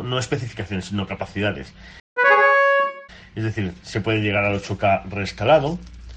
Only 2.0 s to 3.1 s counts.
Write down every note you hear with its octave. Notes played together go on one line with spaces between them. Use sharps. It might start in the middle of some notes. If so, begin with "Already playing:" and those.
B4
C#5
G#4
C#5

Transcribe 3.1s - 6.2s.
Es decir, se puede llegar al 8K reescalado,